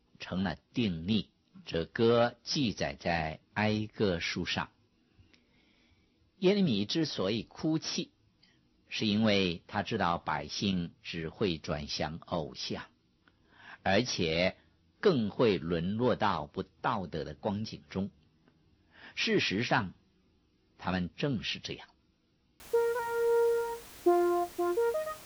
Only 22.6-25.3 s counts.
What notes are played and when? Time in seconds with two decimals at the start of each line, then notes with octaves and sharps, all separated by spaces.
22.73 A#4
22.95 B4
22.99 A#4
24.06 F4
24.58 F4
24.77 A#4
24.94 D#5
25.06 D#5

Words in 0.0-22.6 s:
成了定例。这歌记载在哀歌书上。耶利米之所以哭泣，是因为他知道百姓只会转向偶像，而且更会沦落到不道德的光景中。事实上，他们正是这样。